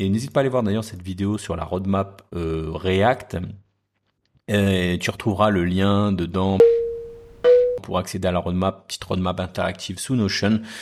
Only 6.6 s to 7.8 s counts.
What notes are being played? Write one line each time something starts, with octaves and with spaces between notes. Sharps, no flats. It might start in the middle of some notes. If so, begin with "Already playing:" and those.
Already playing: A#4
B4